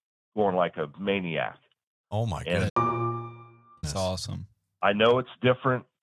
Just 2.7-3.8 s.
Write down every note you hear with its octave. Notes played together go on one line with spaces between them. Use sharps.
A#2 D6